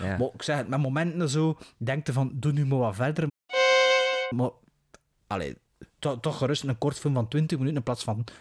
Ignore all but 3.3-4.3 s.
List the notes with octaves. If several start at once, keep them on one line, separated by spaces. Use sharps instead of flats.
C5 F#5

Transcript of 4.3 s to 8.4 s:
maar allee, to- toch gerust een kort film van 20 minuten in plaats van